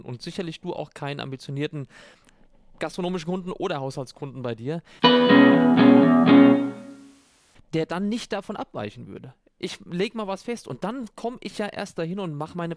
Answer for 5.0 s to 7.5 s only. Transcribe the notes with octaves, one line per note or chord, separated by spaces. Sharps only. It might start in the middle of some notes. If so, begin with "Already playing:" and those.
E2 B4
B2 G#3 C#4
E2
B2 G#3 C#4
E2
B2 G#3 C#4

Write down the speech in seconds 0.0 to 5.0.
und sicherlich du auch keinen ambitionierten gastronomischen Kunden oder Haushaltskunden bei dir,